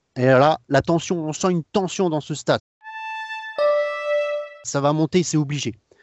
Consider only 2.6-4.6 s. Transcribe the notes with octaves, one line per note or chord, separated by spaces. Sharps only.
A5
D5 E5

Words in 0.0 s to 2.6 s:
Et là, la tension, on sent une tension dans ce stade.